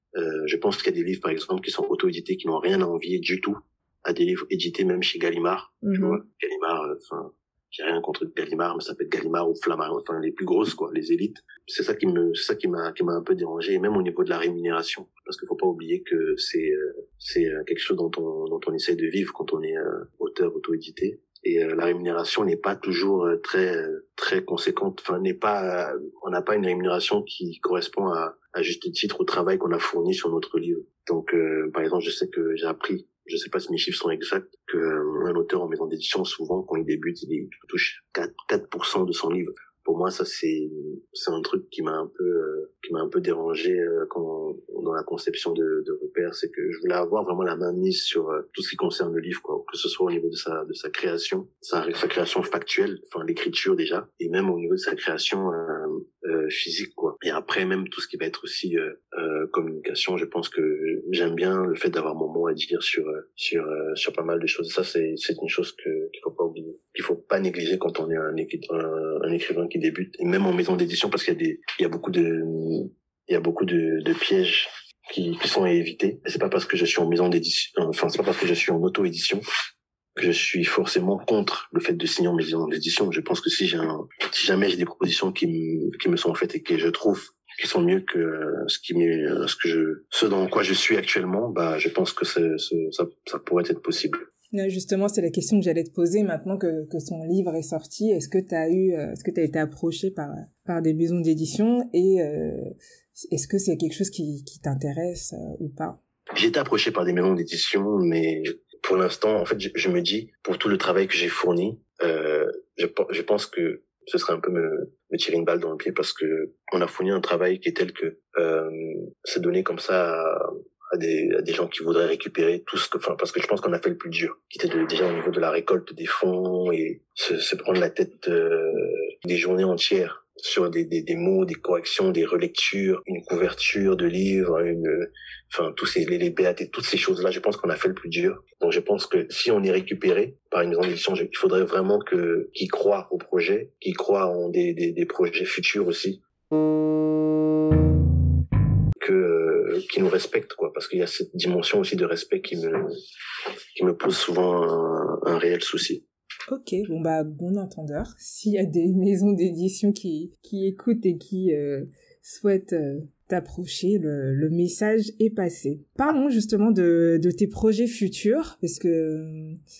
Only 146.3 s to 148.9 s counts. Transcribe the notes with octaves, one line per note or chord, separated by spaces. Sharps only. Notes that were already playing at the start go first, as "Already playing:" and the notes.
D#3
E2 C#3 E3
G#1 G2 C3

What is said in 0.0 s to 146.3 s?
Euh, je pense qu'il y a des livres, par exemple, qui sont auto-édités, qui n'ont rien à envier du tout à des livres édités même chez Gallimard. Tu Mhm. vois, Gallimard, euh, enfin, j'ai rien contre Gallimard, mais ça peut être Gallimard ou Flammarion, enfin les plus grosses quoi, les élites. C'est ça qui me, c'est ça qui m'a, qui m'a un peu dérangé, et même au niveau de la rémunération, parce qu'il faut pas oublier que c'est, euh, c'est euh, quelque chose dont on, dont on essaie de vivre quand on est euh, auteur auto-édité. Et euh, la rémunération n'est pas toujours euh, très euh, très conséquente. Enfin, n'est pas, euh, on n'a pas une rémunération qui correspond à, à juste titre au travail qu'on a fourni sur notre livre. Donc, euh, par exemple, je sais que j'ai appris, je sais pas si mes chiffres sont exacts, que euh, auteur en maison d'édition, souvent, quand il débute, il touche 4, 4% de son livre. Pour moi, ça c'est c'est un truc qui m'a un peu euh, qui m'a un peu dérangé euh, quand dans la conception de, de repères, c'est que je voulais avoir vraiment la main mise sur euh, tout ce qui concerne le livre, quoi, que ce soit au niveau de sa de sa création, sa, sa création factuelle, enfin l'écriture déjà, et même au niveau de sa création euh, euh, physique, quoi. Et après même tout ce qui va être aussi euh, communication, je pense que j'aime bien le fait d'avoir mon mot à dire sur sur sur pas mal de choses. Ça c'est c'est une chose que qu'il pas négliger quand on est un, écri- un, un écrivain qui débute, et même en maison d'édition parce qu'il y a des il y a beaucoup de il y a beaucoup de, de pièges qui, qui sont à éviter. C'est pas parce que je suis en maison d'édition, enfin c'est pas parce que je suis en auto-édition que je suis forcément contre le fait de signer en maison d'édition. Je pense que si j'ai si jamais j'ai des propositions qui me, qui me sont faites et que je trouve qui sont mieux que euh, ce qui euh, ce que je, ce dans quoi je suis actuellement, bah, je pense que ça, ça pourrait être possible. Ouais, Justement, c'est la question que j'allais te poser maintenant que, que son livre est sorti. Est-ce que tu as eu, euh, est-ce que tu as été approché par, par des maisons d'édition et euh, est-ce que c'est quelque chose qui, qui t'intéresse euh, ou pas? J'ai été approché par des maisons d'édition, mais pour l'instant, en fait, je, je me dis, pour tout le travail que j'ai fourni, euh, je, je pense que ce serait un peu me, me tirer une balle dans le pied parce que on a fourni un travail qui est tel que euh, c'est donné comme ça à des, à des gens qui voudraient récupérer tout ce que, enfin, parce que je pense qu'on a fait le plus dur, qui était de- déjà au niveau de la récolte des fonds et se, se prendre la tête euh, des journées entières sur des, des, des mots, des corrections, des relectures, une couverture de livres, une, enfin tous ces les, les BAT, toutes ces choses-là, je pense qu'on a fait le plus dur. Donc je pense que si on est récupéré par une maison d'édition, je- il faudrait vraiment que qu'ils croient au projet, qu'ils croient en des, des, des projets futurs aussi,